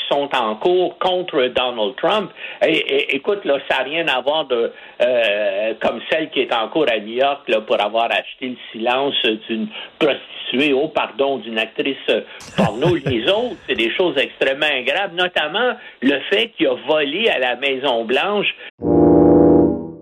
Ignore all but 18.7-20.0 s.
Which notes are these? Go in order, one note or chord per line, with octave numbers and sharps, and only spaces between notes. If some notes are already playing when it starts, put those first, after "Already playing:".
E2 G2 A#2